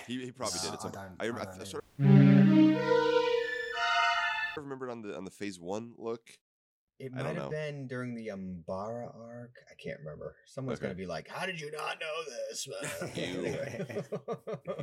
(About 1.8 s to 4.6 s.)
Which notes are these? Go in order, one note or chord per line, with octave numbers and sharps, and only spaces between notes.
C#3 G3
D#4
A#4 B4
A6
F5 A#5 D#6 E6 F#6
A5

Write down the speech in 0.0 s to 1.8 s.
he, he probably did. No, At some, I I, I I, sort either.